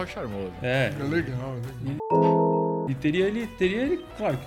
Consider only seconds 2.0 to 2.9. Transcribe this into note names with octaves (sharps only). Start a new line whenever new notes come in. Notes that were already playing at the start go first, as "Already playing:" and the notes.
Already playing: A4 A5
E3 G#3 C4 E4 A#5
A5
A#4 A#5
A#4 A#5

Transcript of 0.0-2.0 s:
carro charmoso. É. É legal, é legal.